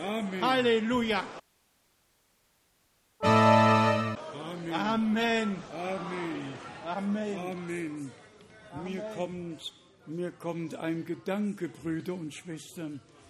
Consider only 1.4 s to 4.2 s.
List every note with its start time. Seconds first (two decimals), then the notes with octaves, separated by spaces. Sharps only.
3.23 A2 A4 D5 D#5 E6